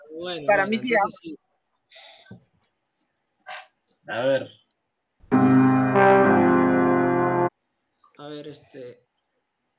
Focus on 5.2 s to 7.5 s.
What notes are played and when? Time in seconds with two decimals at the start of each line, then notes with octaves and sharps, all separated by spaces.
5.32 G#2 C3
5.94 G3
6.24 G#2 F3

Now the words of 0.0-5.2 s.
Bueno, para mí sí, sí. A ver.